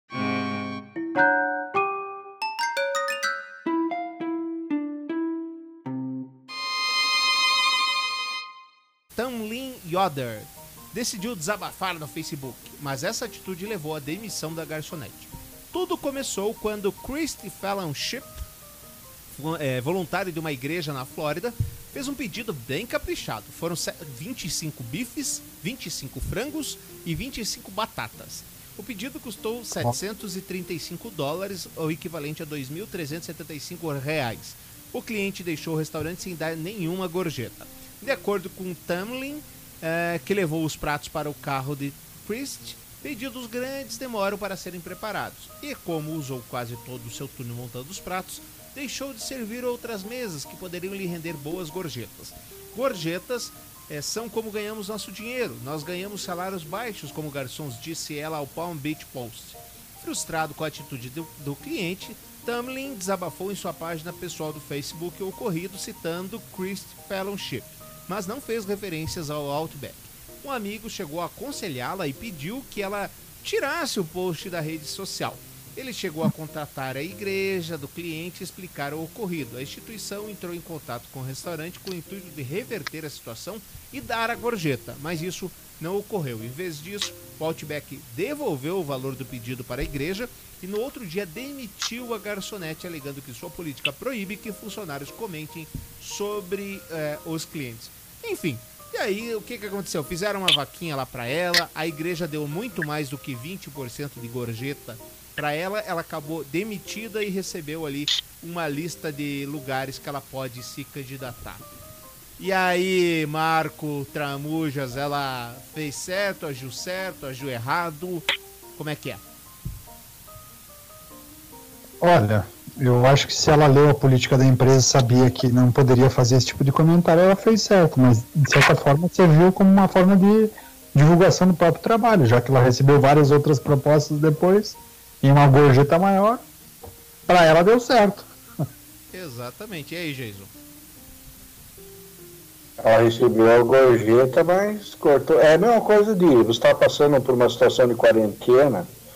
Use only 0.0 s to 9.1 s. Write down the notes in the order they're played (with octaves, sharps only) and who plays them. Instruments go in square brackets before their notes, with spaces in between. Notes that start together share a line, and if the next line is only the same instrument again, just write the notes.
[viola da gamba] G#2 C3 [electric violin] G5 C#6
[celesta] E4
D4 C#5 F#5 A#5 F#6 G6
G4 G5 D6 D#7
[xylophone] A5
A#5 G6 C7
C#5 F#6 D7
D#6 A#6
A6 D#7 F7
E6 F#6 G6 B6
[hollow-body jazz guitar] E4
F5
E4
D4
E4
C3
[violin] C6 D#6